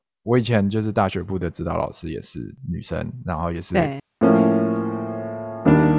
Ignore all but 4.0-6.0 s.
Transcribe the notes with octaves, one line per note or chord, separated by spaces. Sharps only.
A2 F3 A#3 C#4
D#2 D#3 G3 A#3 D4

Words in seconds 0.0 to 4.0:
我以前就是大学部的指导老师，也是女生，然后也是